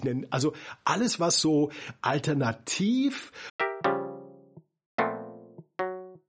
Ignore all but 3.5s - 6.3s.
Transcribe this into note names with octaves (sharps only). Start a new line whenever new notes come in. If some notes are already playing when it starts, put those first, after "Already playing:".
G4 A#4 E5
C#3 F3 G3
A#2 F3 A3 B3 C4
F#3